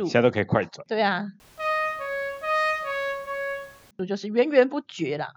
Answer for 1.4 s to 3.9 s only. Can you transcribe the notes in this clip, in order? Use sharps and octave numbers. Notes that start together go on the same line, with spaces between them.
D#5
C#5
D#5
C#5
C#5